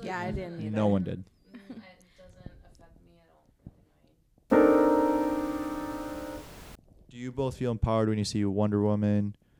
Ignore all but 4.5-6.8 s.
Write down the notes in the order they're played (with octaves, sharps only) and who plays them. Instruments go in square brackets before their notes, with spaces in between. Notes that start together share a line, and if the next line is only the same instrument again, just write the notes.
[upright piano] C4 D4 D#4 A4 A#4